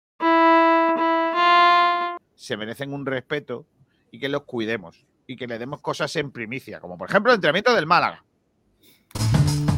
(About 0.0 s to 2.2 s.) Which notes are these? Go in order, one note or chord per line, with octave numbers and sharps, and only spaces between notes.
E4
E4
F4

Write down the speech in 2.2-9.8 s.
se merecen un respeto y que los cuidemos y que le demos cosas en primicia, como por ejemplo el entrenamiento del Málaga.